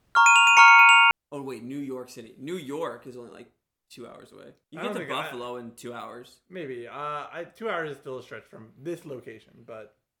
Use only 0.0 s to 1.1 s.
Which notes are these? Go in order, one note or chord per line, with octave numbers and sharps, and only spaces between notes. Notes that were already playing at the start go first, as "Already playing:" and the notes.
A#5 C#6 F6
D#7
F7
D#7
A#5 C#6 F6 C#7
C#7
D#7
F7